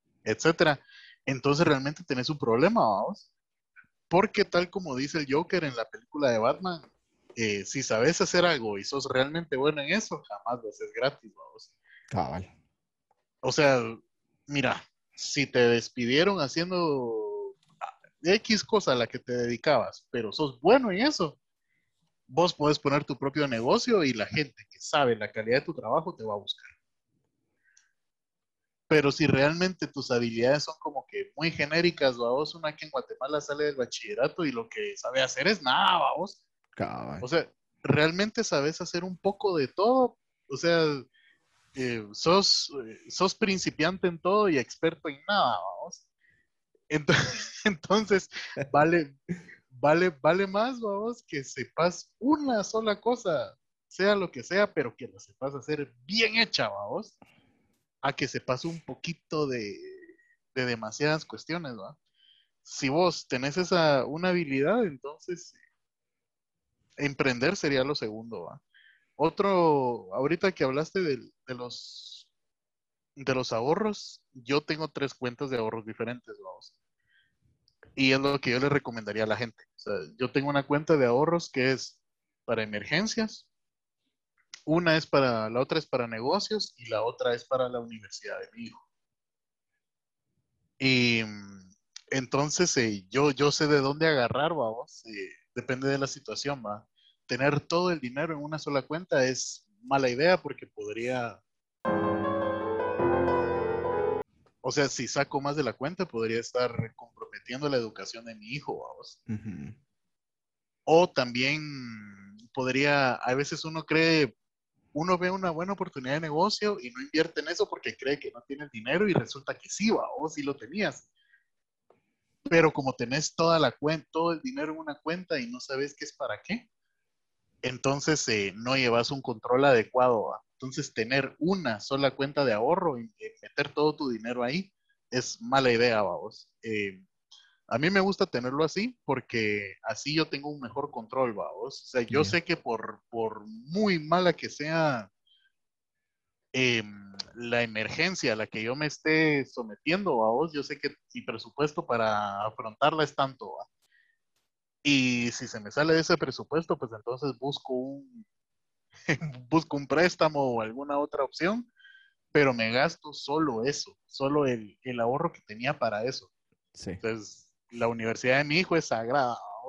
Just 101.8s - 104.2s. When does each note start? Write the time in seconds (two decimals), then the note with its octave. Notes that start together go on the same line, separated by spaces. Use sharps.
101.85 A1 G2 E3 G#3 C5
102.04 C5
102.24 C#5
102.41 C5
102.61 A4
102.79 B4
102.98 F1 F2 C3 F3 B4
103.13 C5
103.28 B4
103.42 A#4
103.56 A4
103.70 A#4
103.84 B4
103.92 G#4
103.98 A4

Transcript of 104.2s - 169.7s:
o sea, si saco más de la cuenta, podría estar comprometiendo la educación de mi hijo, vamos. O también podría, a veces uno cree, uno ve una buena oportunidad de negocio y no invierte en eso porque cree que no tiene el dinero y resulta que sí, o sí lo tenías. Pero como tenés toda la cuenta, todo el dinero en una cuenta y no sabes qué es para qué, entonces eh, no llevas un control adecuado. Entonces tener una sola cuenta de ahorro y, meter todo tu dinero ahí es mala idea, vamos. Eh, a mí me gusta tenerlo así porque así yo tengo un mejor control, vamos. O sea, yo sé que por, por muy mala que sea em, la emergencia a la que yo me esté sometiendo, vamos, yo sé que mi presupuesto para afrontarla es tanto, ¿va? Y si se me sale de ese presupuesto, pues entonces busco un, busco un préstamo o alguna otra opción, pero me gasto solo eso, solo el, ahorro que tenía para eso. Entonces, la universidad de mi hijo es sagrada,